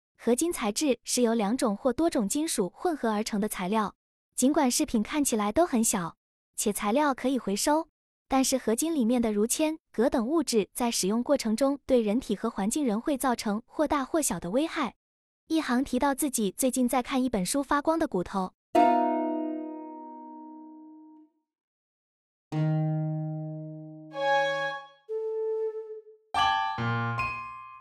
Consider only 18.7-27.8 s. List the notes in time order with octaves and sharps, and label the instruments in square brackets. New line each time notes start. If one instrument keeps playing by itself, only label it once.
[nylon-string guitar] B3 D#4 F4 E5
[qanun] D#3
[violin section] C#5 G#5
[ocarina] A4
[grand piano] G5 A5 D6 G#6 F#7
A#2
C6 D#7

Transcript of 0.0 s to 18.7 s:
合金材质是由两种或多种金属混合而成的材料。尽管饰品看起来都很小，且材料可以回收。但是合金里面的如铅、镉等物质在使用过程中对人体和环境仍会造成或大或小的危害。一行提到自己最近在看一本书《发光的骨头》，